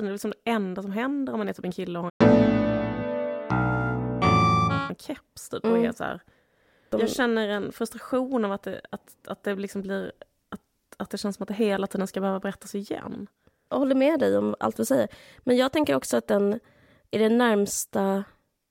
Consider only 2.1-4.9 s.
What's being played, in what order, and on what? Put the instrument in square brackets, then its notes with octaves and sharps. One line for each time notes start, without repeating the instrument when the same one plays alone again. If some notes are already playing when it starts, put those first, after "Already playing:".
[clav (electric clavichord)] A#1 A2 [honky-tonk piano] A3 B3 D4
[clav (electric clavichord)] B1 [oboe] F5
[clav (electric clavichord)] A1 F2 F#3 [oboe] D6
[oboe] C#4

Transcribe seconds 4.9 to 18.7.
en keps typ, mm. och är så här. Jag känner en frustration av att det, att, att det liksom blir, att, att det känns som att det hela tiden ska behöva berättas igen. Jag håller med dig om allt du säger. Men jag tänker också att den är det närmsta